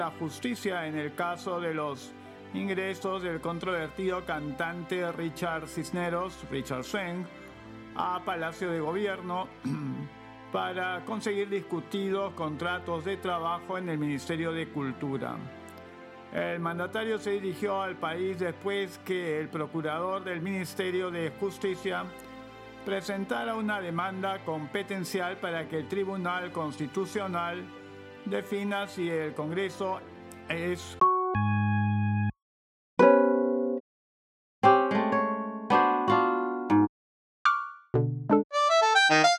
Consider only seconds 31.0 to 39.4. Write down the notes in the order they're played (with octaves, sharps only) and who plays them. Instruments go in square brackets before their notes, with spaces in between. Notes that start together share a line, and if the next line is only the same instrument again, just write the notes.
[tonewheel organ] F#4 [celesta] C#6
[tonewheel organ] G#2 G#5
[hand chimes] B3 G4 C5 [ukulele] C#4 B4
[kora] C4 C#4 G4
G#3 A3
C#5
B3 D4 F#4 C5
D4 F4 F#4
G#2
[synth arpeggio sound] C#6 D6 F6 F#6
B2 D3
G#3 D4 A4
[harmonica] D5
E5
A4
G5
D#3
F5